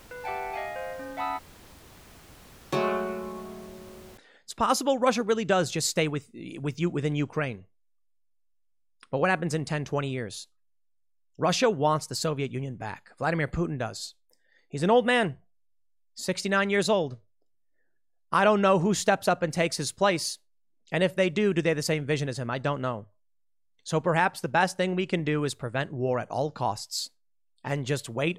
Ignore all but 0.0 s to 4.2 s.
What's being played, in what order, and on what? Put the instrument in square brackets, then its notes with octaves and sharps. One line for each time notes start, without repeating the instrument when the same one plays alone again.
[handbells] B4
G4 E5 F#5 G5 A5
D#5 F5 G#5
C5
C#4
E5 F#5 A5 B5 D#6 E6
[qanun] F#3 G#3 A3 F#4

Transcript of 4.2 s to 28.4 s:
It's possible Russia really does just stay with, with you within Ukraine. But what happens in 10, 20 years? Russia wants the Soviet Union back. Vladimir Putin does. He's an old man, 69 years old. I don't know who steps up and takes his place. And if they do, do they have the same vision as him? I don't know. So perhaps the best thing we can do is prevent war at all costs and just wait